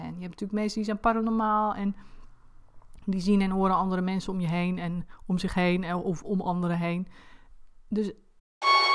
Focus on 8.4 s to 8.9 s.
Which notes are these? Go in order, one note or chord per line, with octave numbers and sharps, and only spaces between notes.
C#6